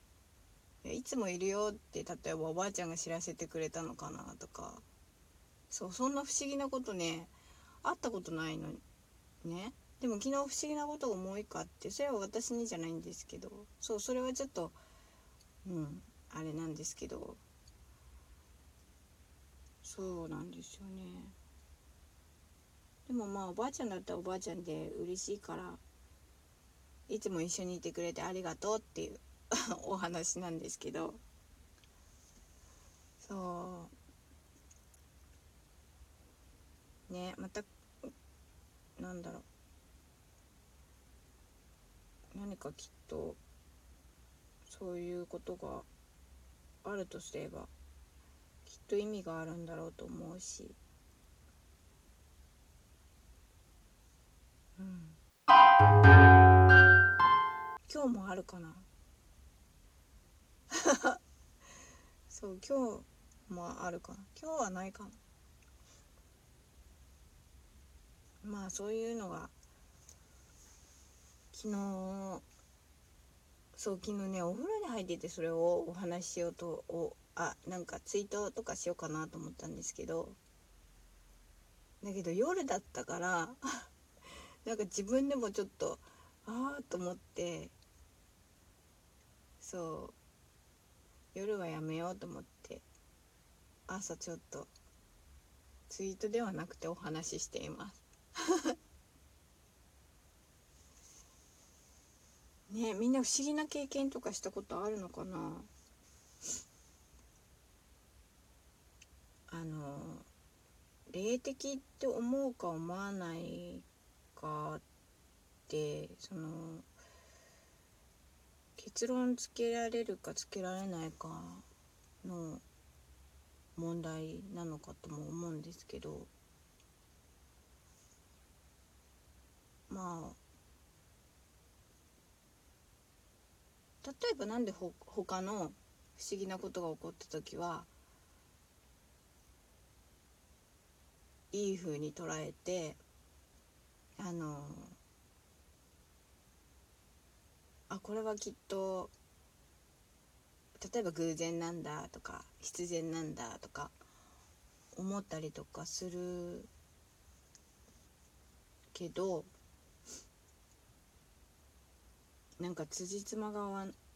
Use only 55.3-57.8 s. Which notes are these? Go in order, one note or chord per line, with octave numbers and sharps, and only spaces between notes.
F5 G5 B5 C6 D#6 E6
G#2
F#2 A4 G6
F6 G6
A5 C6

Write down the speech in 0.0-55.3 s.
いつもいるよって例えばおばあちゃんが知らせてくれたのかなとかそうそんな不思議なことね会ったことないのにね。でも昨日不思議なことがもう一個あってそれは私にじゃないんですけどそうそれはちょっとうんあれなんですけどそうなんですよね。でもまあおばあちゃんだったらおばあちゃんで嬉しいからいつも一緒にいてくれてありがとうっていうお話なんですけど。そう。ね。またなんだろう。何かきっとそういうことがあるとすればきっと意味があるんだろうと思うし、うん、